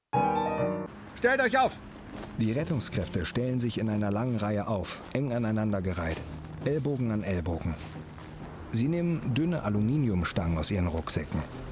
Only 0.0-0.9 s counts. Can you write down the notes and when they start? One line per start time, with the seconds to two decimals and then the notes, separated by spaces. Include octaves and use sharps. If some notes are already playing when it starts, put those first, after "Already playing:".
0.13 D#2 D#3 G3 B3 G#5
0.24 G5
0.35 A5
0.46 D#5
0.58 G2 D#3 F#3 D5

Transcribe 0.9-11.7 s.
Stellt euch auf! Die Rettungskräfte stellen sich in einer langen Reihe auf, eng aneinandergereiht, Ellbogen an Ellbogen. Sie nehmen dünne Aluminiumstangen aus ihren Rucksäcken.